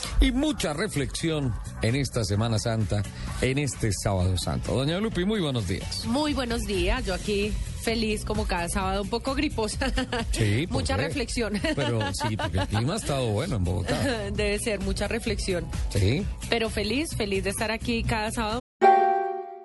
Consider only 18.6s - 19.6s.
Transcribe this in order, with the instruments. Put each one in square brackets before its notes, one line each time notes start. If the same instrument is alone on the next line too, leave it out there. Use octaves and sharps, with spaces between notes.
[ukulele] F#4 G4 F5 G5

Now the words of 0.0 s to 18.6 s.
y mucha reflexión en esta Semana Santa, en este Sábado Santo. Doña Lupi, muy buenos días. Muy buenos días, yo aquí feliz como cada sábado, un poco griposa. Sí, ¿por mucha qué? reflexión. Pero sí, porque el clima ha estado bueno en Bogotá. Debe ser mucha reflexión. Sí. Pero feliz, feliz de estar aquí cada sábado.